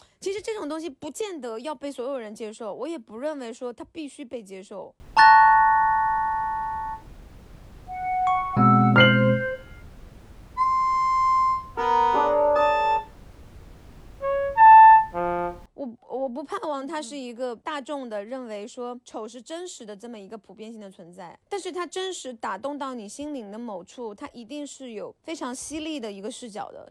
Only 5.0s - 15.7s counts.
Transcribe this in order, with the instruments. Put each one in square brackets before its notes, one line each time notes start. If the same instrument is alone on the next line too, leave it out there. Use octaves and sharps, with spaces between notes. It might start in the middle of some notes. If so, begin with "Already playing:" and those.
[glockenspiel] A5 A#5 C#6 F#6 A6 A#6
[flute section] F#5
[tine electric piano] C#6
[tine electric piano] B2 G#3 C4 [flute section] F#5 E6
[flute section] C5 [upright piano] F6 C7 F#7
[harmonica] C6
[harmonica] B3 [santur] A#4
[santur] D4 G#4 C#5
[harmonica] A5 [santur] D#6
[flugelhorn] C#5
A5
F3